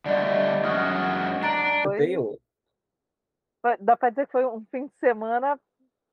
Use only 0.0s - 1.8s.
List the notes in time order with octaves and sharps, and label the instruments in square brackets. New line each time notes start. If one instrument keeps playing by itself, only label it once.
[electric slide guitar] D3 G3 A3 [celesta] D5 D#5
[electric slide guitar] F#2 G#3 F#4 [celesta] D#6 F6
[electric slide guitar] D4 [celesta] A#5 A6 D7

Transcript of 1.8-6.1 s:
eu tenho. Dá para dizer que foi um fim de semana